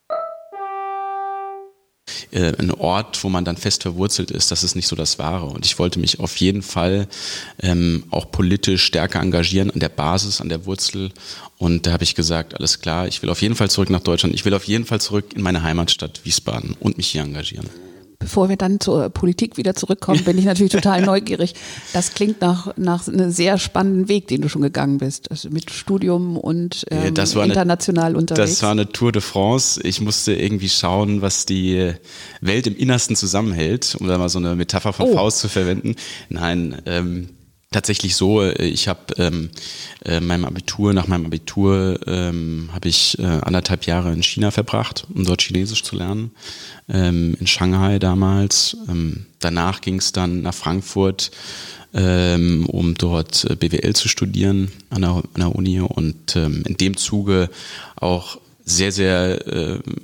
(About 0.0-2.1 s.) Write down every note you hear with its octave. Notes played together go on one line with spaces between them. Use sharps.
D#5 E5
G4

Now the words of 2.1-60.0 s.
äh, ein Ort, wo man dann fest verwurzelt ist, das ist nicht so das Wahre. Und ich wollte mich auf jeden Fall ähm, auch politisch stärker engagieren an der Basis, an der Wurzel. Und da habe ich gesagt, alles klar, ich will auf jeden Fall zurück nach Deutschland, ich will auf jeden Fall zurück in meine Heimatstadt Wiesbaden und mich hier engagieren bevor wir dann zur Politik wieder zurückkommen, bin ich natürlich total neugierig. Das klingt nach, nach einem sehr spannenden Weg, den du schon gegangen bist. Also mit Studium und ähm, ja, international eine, unterwegs. Das war eine Tour de France. Ich musste irgendwie schauen, was die Welt im Innersten zusammenhält, um da mal so eine Metapher von oh. Faust zu verwenden. Nein, ähm, tatsächlich so, äh, ich habe ähm, äh, meinem Abitur, nach meinem Abitur ähm, habe ich äh, anderthalb Jahre in China verbracht, um dort Chinesisch zu lernen, ähm, in Shanghai damals. Ähm, danach ging es dann nach Frankfurt, ähm, um dort äh, BWL zu studieren an der, an der Uni und ähm, in dem Zuge auch sehr, sehr äh,